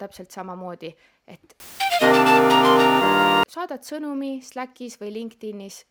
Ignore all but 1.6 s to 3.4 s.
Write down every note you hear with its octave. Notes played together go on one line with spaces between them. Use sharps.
G5
F5
C3 D#3 A#3 D4 D#5
A5
A5
A#5
C6
A#5
G2 D#3 A#3 F4